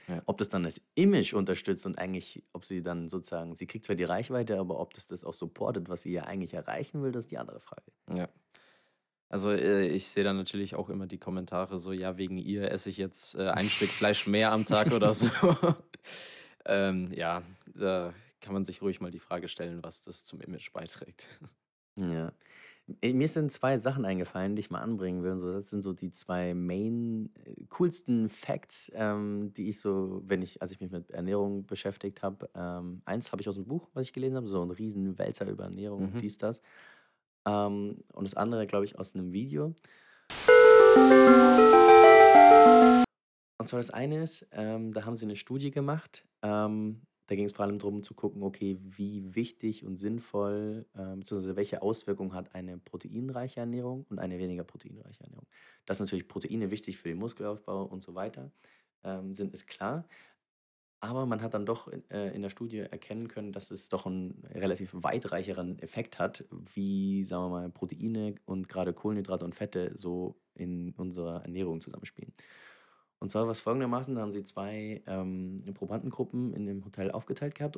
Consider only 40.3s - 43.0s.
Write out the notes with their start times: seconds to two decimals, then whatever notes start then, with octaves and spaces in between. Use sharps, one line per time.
40.48 A4 B4
40.64 A4
40.80 G4
40.96 C4
41.10 G4 C5
41.27 B3
41.42 D4
41.58 A4
41.73 F4 G5
41.88 A4 G5
42.04 G4 E5
42.20 G4 G5
42.35 D4 F5
42.51 A4
42.66 B3
42.82 B3